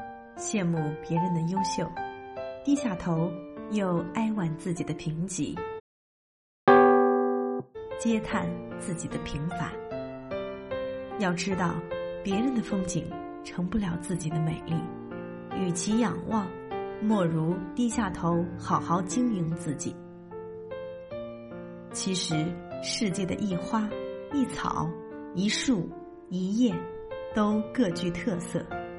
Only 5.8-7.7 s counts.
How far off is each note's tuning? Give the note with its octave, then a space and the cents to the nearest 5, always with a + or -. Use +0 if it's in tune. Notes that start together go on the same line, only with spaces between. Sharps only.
B3 +15 G4 +15 C#5 +0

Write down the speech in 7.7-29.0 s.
嗟叹自己的平凡。要知道，别人的风景成不了自己的美丽，与其仰望，莫如低下头好好经营自己。其实，世界的一花、一草、一树、一叶。都各具特色，